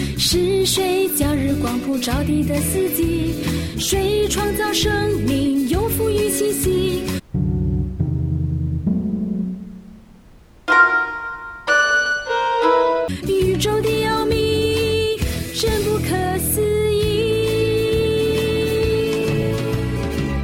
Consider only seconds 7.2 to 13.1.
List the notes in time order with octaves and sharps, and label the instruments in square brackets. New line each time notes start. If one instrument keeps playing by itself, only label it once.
[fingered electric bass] C2 F#2 D3 F#3
E2 C3 D#3
F#3 G#3 A3 B3
[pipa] F4 F#4 A#4
[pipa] D5 [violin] F#6
[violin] A#4 C5
[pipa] G#3 E4 [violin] B4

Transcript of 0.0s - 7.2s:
是谁将日光普照地的四季？谁创造生命，又赋予气息？